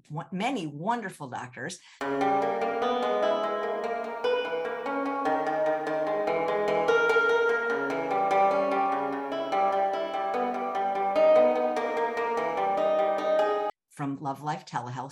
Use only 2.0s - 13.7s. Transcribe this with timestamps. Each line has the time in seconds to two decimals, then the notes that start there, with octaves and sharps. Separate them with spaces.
2.01 C#3
2.21 G3
2.42 A#3
2.61 A#3
2.82 B3
3.02 G#3
3.23 E4
3.43 G#3
3.63 A#3
3.84 A#3
4.04 A#3
4.24 B4
4.45 E3
4.65 A#3
4.86 C#4
5.06 C#4
5.25 D#3
5.47 D#3
5.66 D#3
5.87 D#3
6.07 G#3
6.27 E3
6.48 G#3
6.68 E3
6.88 A#4
7.09 A#4
7.29 A#4
7.49 A#3
7.70 C#3
7.90 E3
8.11 G3
8.31 G3
8.51 C#4
8.71 G3
8.92 C#3
9.12 C#3
9.32 E4
9.52 G3
9.72 G3
9.93 E4
10.14 G3
10.34 B3
10.54 G3
10.75 G3
10.95 G3
11.16 D#4
11.35 B3
11.55 B3
11.76 A#3
11.97 A#3
12.17 A#3
12.37 E3
12.57 G3
12.77 D#4
12.99 G3
13.18 D#4
13.39 G#4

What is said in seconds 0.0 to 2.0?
many wonderful doctors